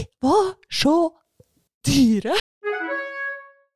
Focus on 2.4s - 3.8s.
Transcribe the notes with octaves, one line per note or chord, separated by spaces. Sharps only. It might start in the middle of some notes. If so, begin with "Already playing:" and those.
G#4
F#5
E4
C#5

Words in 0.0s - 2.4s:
var så dyre!